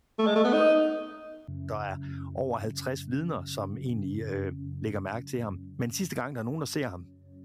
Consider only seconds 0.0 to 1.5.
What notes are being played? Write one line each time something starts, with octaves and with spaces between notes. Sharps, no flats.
A3
G#3
A3
B3
D#4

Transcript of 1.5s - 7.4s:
Der er over 50 vidner, som egentlig øh, lægger mærke til ham. Men sidste gang, der er nogen, der ser ham,